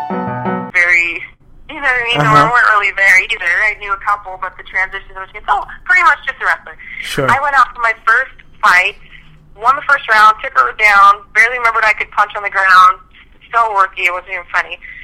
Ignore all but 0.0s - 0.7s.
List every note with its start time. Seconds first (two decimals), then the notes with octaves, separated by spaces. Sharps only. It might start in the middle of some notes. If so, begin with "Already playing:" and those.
Already playing: F#5 A5
0.10 F#3 B3
0.27 B2
0.45 F#3 B3